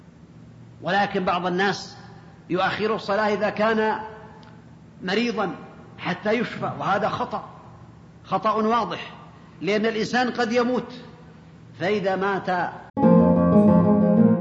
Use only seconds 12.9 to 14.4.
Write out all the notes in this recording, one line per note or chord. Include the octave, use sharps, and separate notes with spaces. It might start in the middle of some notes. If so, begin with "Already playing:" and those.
C#4
F3 A#3
F2
F2
D#3 G#3
F2 F3
F2 G#3
F3 G#3
A#2 A#3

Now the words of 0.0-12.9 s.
ولكن بعض الناس يؤخر الصلاة إذا كان مريضا حتى يشفى وهذا خطأ. خطأ واضح. لأن الإنسان قد يموت فإذا مات